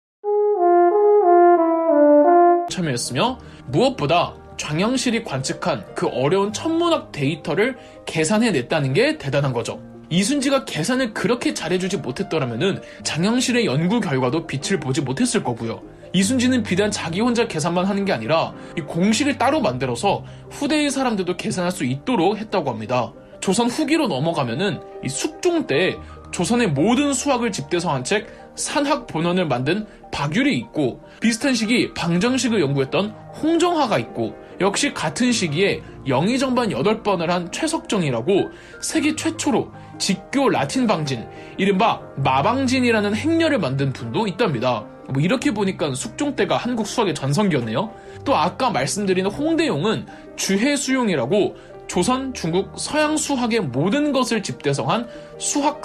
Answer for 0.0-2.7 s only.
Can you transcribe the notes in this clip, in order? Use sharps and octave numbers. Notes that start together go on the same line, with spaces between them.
G#4
F4
G#4
F4
E4
D4
F4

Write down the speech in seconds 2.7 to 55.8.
참여했으며 무엇보다 장영실이 관측한 그 어려운 천문학 데이터를 계산해냈다는 게 대단한 거죠. 이순지가 계산을 그렇게 잘해주지 못했더라면 장영실의 연구 결과도 빛을 보지 못했을 거고요. 이순지는 비단 자기 혼자 계산만 하는 게 아니라 공식을 따로 만들어서 후대의 사람들도 계산할 수 있도록 했다고 합니다. 조선 후기로 넘어가면은 이 숙종 때 조선의 모든 수학을 집대성한 책 산학본원을 만든 박율이 있고 비슷한 시기 방정식을 연구했던 홍정화가 있고 역시 같은 시기에 영의 정반 8번을 한 최석정이라고 세계 최초로 직교 라틴 방진, 이른바 마방진이라는 행렬을 만든 분도 있답니다. 뭐 이렇게 보니까 숙종 때가 한국 수학의 전성기였네요. 또 아까 말씀드린 홍대용은 주해수용이라고 조선, 중국, 서양 수학의 모든 것을 집대성한 수학